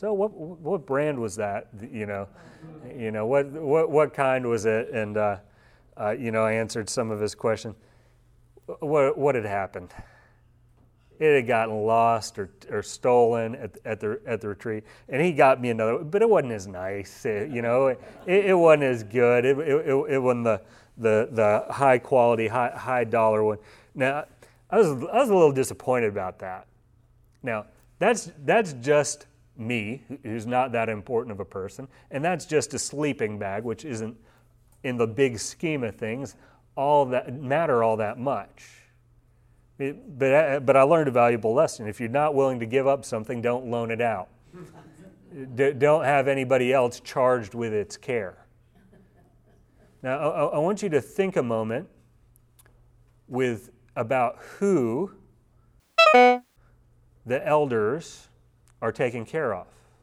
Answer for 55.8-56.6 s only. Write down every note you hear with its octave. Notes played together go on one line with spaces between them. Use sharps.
E5
D#5
B3